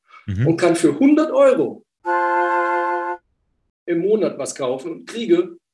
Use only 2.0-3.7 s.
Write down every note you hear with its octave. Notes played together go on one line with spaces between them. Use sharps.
F4 C5 A5 F#6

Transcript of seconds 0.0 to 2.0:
mhm. und kann für 100 Euro